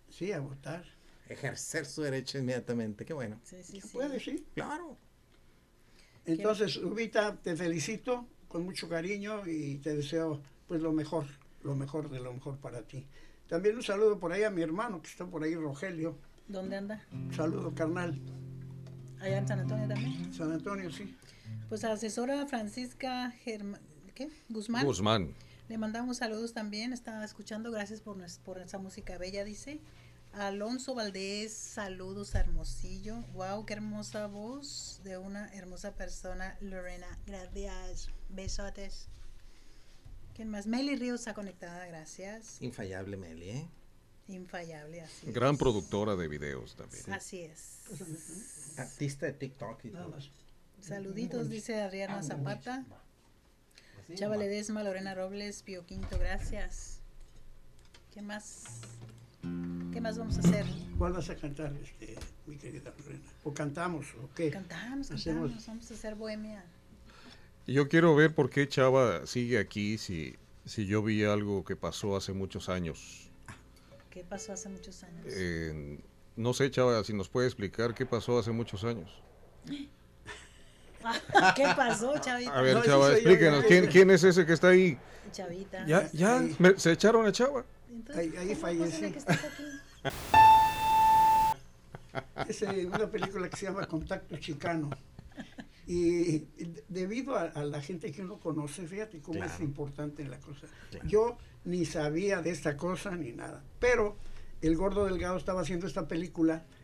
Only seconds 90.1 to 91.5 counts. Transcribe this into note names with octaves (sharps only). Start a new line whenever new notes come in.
A5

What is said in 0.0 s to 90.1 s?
sí, a votar. Ejercer su derecho inmediatamente. Qué bueno. Sí, sí, sí. Puede, sí. Claro. Entonces, Ubita, te felicito con mucho cariño y te deseo pues lo mejor, lo mejor de lo mejor para ti. También un saludo por ahí a mi hermano que está por ahí, Rogelio. ¿Dónde anda? Un saludo carnal. Allá en San Antonio también. San Antonio, sí. Pues a la asesora Francisca Germa- ¿qué? Guzmán. Guzmán. Le mandamos saludos también. Estaba escuchando. Gracias por, por esa música bella, dice. Alonso Valdés, saludos a Hermosillo. Wow, qué hermosa voz de una hermosa persona, Lorena. Gracias. Besotes. ¿Quién más? Meli Ríos está conectada, gracias. Infallable Meli, ¿eh? Infallable, así. Gran es. productora de videos también. Así es. Artista de TikTok y Nada todo. más. Saluditos, dice Adriana Zapata. Chava Ledesma, Lorena Robles, Pío Quinto, gracias. ¿Qué más? ¿Qué más vamos a hacer? ¿Cuál vas a cantar, este, mi querida Lorena? ¿O cantamos o qué? Cantamos, Hacemos- cantamos, vamos a hacer bohemia. Yo quiero ver por qué Chava sigue aquí si, si yo vi algo que pasó hace muchos años. ¿Qué pasó hace muchos años? Eh, no sé, Chava, si nos puede explicar qué pasó hace muchos años. ¿Qué pasó, Chavita? A ver, No, Chava, explíquenos. ¿quién, quién es ese que está ahí? Chavita. Ya, ya, me- se echaron a Chava. Entonces, Ahí- ahí.